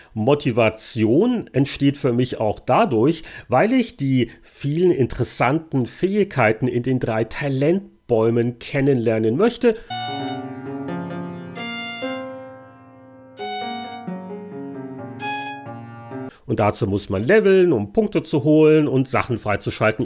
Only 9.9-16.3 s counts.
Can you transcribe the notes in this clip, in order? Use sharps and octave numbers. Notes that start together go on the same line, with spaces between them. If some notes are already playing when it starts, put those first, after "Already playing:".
Already playing: A#2 F#5
C#3
C3
C#3
F3
F3
A#3 F5
C4
G#3 F#5
A#3
A#3
F#3
G#3
C#3
C3
A#2
C#3 G#5
A#2
C3